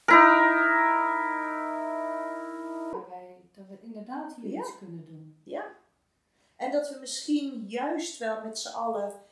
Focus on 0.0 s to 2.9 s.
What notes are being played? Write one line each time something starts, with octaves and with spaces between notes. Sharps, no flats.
D#4 E4 A#4